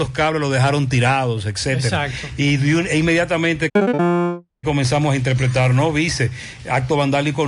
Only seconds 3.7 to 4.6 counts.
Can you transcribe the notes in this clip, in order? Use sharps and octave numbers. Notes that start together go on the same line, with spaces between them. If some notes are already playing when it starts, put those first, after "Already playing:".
G#3
G3
B3
D3
F3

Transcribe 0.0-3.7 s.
los cables, los dejaron tirados, etcétera. Exacto. Y e inmediatamente